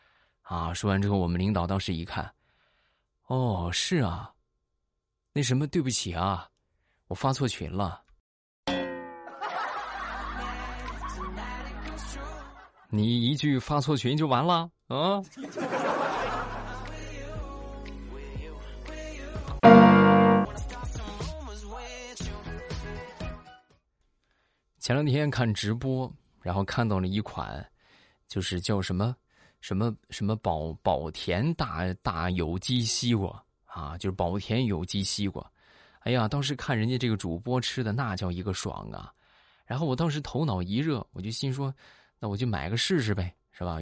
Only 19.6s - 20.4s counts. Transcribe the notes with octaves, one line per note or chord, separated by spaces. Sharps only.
G1 A#3 F5